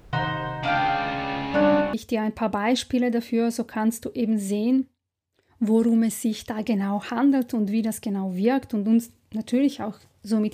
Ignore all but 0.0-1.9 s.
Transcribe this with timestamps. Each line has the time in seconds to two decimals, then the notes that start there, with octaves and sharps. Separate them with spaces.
0.13 C3 D#3 D#4 C5 F#5
0.63 C#3 D4 F4 F5 G5
1.54 G3 D4 C#5 F#5